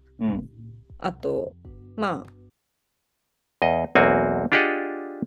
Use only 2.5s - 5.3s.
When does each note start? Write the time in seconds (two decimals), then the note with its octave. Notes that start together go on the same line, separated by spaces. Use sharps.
3.62 E2 D#5
3.95 B1 E2 A#3 C4 F#4 G#5
4.52 D4 F4 G4 G#4 D#5 F#5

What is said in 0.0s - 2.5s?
うん。あと、ま